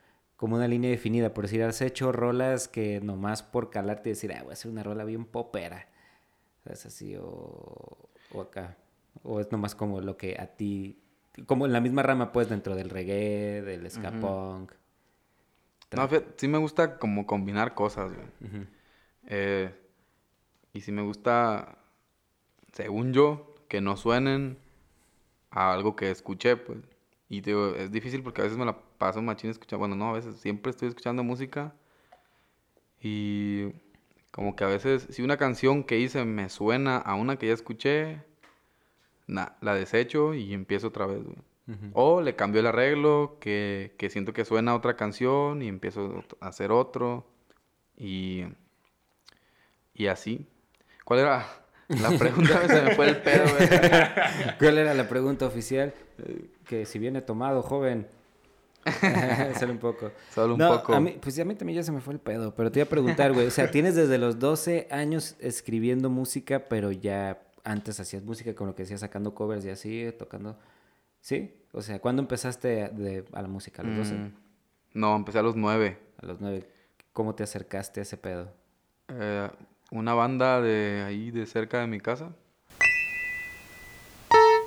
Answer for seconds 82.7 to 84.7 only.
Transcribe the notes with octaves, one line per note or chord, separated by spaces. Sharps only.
B6 D#7 E7
A4 A#5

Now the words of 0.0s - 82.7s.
como una línea definida, por decir, has hecho rolas que nomás por calarte y decir, ah, voy a hacer una rola bien popera, es así o, o acá, o es nomás como lo que a ti, como en la misma rama pues dentro del reggae, del ska punk. No, fíjate, sí me gusta como combinar cosas, güey. Eh, y sí me gusta, según yo, que no suenen a algo que escuché, pues. Y te digo, es difícil porque a veces me la paso machín escuchando. Bueno, no, a veces siempre estoy escuchando música. Y Como que a veces, si una canción que hice me suena a una que ya escuché, na, la desecho y empiezo otra vez, güey. O le cambio el arreglo, que, que siento que suena otra canción y empiezo a hacer otro. Y, y así. ¿Cuál era la pregunta? Se me fue el pedo. ¿Cuál era la pregunta oficial? Que si viene tomado, joven. Solo un poco. Solo un No, poco. a mí- pues a mí también ya se me fue el pedo, pero te iba a preguntar, güey. O sea, tienes desde los 12 años escribiendo música, pero ya antes hacías música con lo que decías, sacando covers y así, tocando. ¿Sí? O sea, ¿cuándo empezaste a, de- a la música? ¿A los 12? Mm, No, empecé a los nueve. A los 9. ¿Cómo te acercaste a ese pedo? Eh, una banda de ahí, de cerca de mi casa,